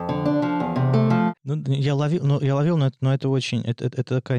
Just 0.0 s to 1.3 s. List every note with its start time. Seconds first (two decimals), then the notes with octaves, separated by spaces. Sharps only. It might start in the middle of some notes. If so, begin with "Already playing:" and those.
Already playing: F2
0.09 D3
0.25 D4
0.42 F3
0.60 E2
0.76 C3
0.94 A3
1.10 F3